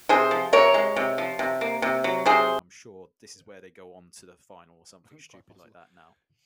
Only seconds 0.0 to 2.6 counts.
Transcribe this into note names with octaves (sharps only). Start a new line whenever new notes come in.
C3 G#4 C5
F3
C3 A#4 C#5
G#3
C3
F3
C3
A#3
C3
F#3
C3 G#4 C5